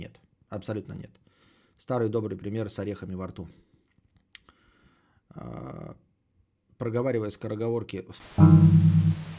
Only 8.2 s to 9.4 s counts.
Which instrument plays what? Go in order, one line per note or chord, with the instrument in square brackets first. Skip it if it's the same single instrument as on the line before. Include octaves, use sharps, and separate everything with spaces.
[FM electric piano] G2 D#3 E3